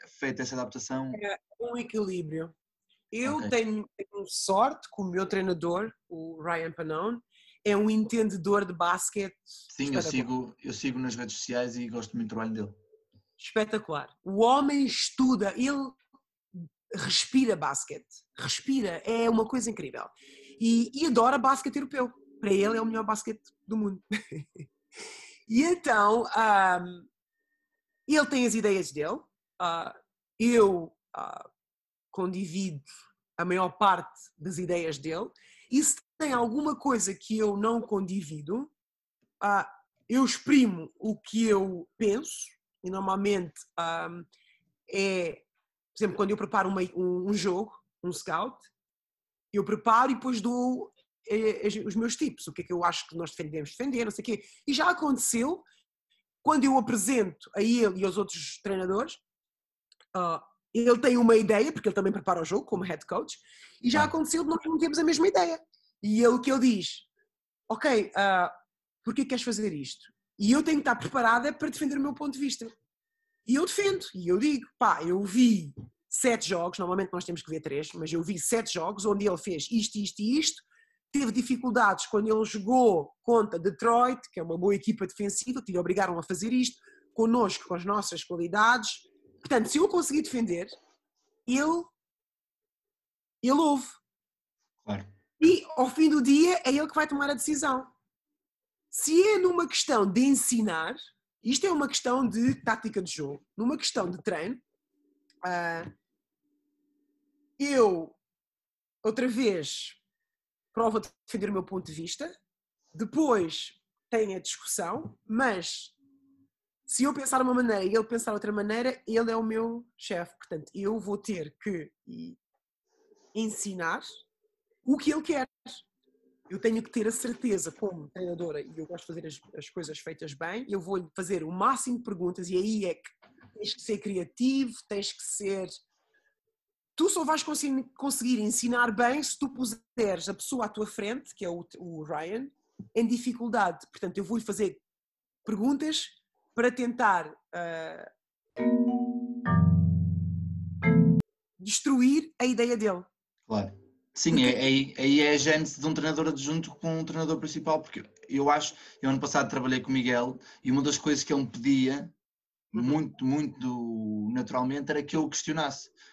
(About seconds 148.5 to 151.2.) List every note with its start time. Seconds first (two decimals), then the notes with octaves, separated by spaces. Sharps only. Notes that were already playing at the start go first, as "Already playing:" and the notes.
148.56 A#3 B3 F#4 A#4 D#5
148.88 F#5
149.46 F#2 A#2 D3 E3 F#3
150.82 C3 E3 F3 A3 B3 A4